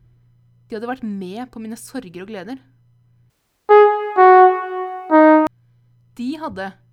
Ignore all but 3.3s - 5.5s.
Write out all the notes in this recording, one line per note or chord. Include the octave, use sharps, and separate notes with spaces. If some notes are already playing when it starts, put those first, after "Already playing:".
G#4
F#4
D#4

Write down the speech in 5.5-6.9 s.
De hadde,